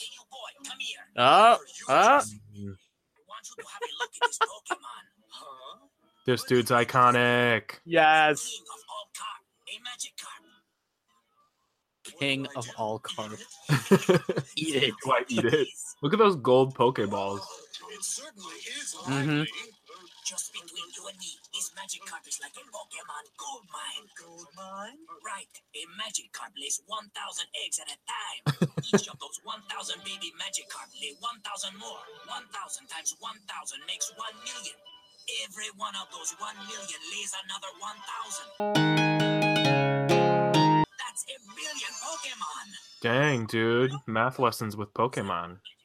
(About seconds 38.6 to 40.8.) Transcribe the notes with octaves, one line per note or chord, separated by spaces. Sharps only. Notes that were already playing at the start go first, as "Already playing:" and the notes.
Already playing: G#3
D#3 F#5
G#5
G#3 F#5
G#5
F#5
C#3 G#5
F3 G#3
D#3 A#5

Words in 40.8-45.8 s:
That's a million Pokemon. Dang, dude. Math lessons with Pokemon.